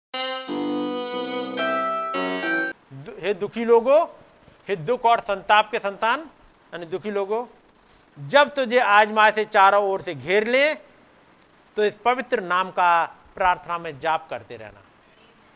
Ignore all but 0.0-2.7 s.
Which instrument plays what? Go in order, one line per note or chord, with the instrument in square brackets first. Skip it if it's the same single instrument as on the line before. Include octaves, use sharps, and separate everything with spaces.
[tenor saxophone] C4
[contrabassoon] G1 [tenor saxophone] B3
[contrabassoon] C2
[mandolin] G4 E5
[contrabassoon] F#2 [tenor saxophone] C#4
[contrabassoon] E3 [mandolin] G5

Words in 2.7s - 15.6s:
हे दुखी लोगों, हे दुख और संताप के संतान, यानी दुखी लोगों, जब तुझे आजमाए से चारों ओर से घेर ले तो इस पवित्र नाम का प्रार्थना में जाप करते रहना।